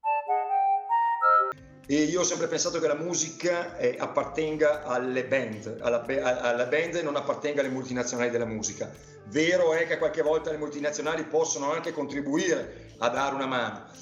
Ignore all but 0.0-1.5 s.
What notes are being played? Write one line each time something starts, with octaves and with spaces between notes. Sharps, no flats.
D5 A5
G#4 D#5 F#5
G5
A#5
C5 D#5 E6 F6
G4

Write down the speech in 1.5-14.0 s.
e io ho sempre pensato che la musica eh, appartenga alle band, alla, alla band e non appartenga alle multinazionali della musica. Vero è che qualche volta le multinazionali possono anche contribuire a dare una mano,